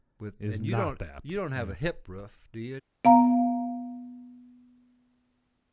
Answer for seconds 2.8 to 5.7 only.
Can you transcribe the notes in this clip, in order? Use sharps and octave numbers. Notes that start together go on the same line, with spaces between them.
B3 F5 A#5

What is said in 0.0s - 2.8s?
with Is and you not don't that. you don't have a mm. hip roof, do you?